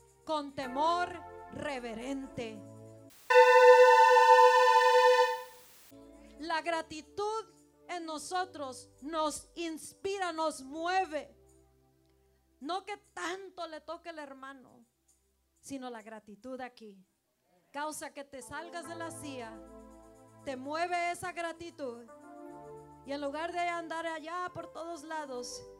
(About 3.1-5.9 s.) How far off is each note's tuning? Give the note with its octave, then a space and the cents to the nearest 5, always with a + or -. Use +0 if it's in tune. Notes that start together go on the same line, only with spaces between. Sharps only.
B4 +20 A5 +30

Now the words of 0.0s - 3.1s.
con temor reverente.